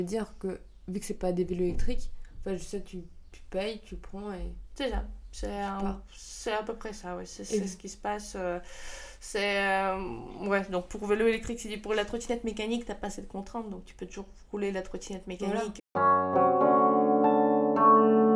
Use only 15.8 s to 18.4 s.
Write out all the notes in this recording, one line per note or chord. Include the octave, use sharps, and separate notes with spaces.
F#2 C#4
C3 F#3
D3 A3 C#4
A5
A3